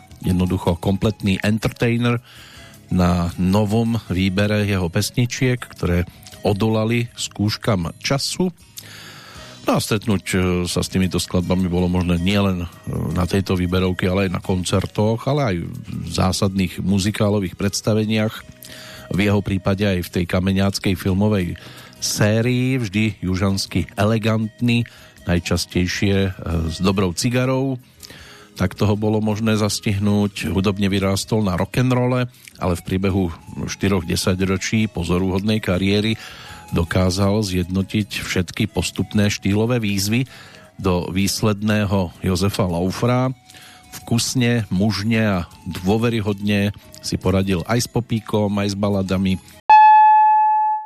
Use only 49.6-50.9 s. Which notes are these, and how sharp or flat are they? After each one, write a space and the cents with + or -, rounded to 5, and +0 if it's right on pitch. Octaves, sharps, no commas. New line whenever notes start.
A5 -40